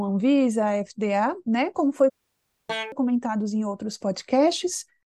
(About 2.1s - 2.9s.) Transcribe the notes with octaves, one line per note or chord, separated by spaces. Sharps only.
A3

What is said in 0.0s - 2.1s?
Anvisa, a FDA, né? Como foi